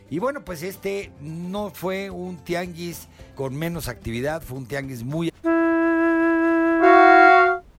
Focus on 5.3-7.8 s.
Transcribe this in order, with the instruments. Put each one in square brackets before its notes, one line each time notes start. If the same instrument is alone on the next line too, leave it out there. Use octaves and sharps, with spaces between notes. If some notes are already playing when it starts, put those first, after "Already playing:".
[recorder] E4
[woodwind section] F#4 F5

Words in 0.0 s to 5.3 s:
Y bueno, pues este no fue un tianguis con menos actividad, fue un tianguis muy